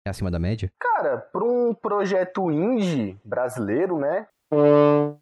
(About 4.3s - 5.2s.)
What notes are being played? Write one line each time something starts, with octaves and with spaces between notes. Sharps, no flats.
D3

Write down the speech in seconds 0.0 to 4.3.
É acima da média? Cara, pra um projeto indie brasileiro, né?